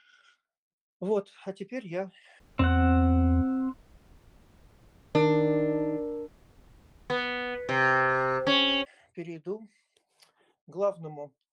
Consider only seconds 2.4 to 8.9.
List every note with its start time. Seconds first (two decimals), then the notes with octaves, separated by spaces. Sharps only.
2.59 E2 C4 F#5
5.15 D#3 D4 A#4
7.10 B3
7.69 C3
8.47 C#4